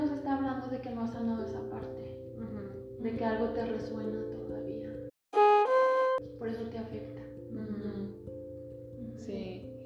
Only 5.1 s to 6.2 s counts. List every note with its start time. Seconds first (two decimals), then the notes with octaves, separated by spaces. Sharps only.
5.34 G#4
5.68 C5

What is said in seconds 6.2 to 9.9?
por eso te afecta. Sí.